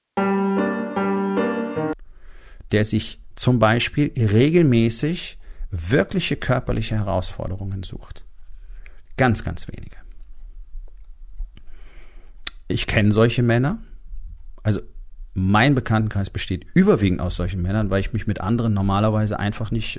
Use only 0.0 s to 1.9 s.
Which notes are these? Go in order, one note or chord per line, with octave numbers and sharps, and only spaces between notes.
G3
A#3 D4
G3
A#3 D4
D#3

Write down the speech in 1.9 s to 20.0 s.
der sich zum Beispiel regelmäßig wirkliche körperliche Herausforderungen sucht. Ganz, ganz wenige. Ich kenne solche Männer. Also mein Bekanntenkreis besteht überwiegend aus solchen Männern, weil ich mich mit anderen normalerweise einfach nicht,